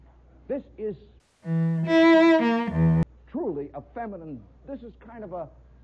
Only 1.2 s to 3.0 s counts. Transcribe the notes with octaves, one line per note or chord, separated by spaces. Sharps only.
E3
E4
A#3
E2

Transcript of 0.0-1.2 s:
This is